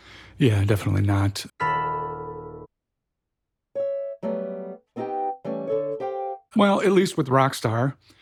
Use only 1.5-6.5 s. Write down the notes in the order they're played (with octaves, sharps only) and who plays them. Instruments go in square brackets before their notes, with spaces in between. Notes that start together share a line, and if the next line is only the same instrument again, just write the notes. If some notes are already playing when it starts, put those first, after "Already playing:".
[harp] D#1 A4 B5 E6 F6 B6
[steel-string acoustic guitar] C#5 E5
F#3 G3 A3 B3
B3 C4 D#4 F4 G4 G5
E3 G3 A3 C#4
D3 A4 C#5
G4 C5 F5 G5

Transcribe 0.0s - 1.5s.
Yeah, definitely not.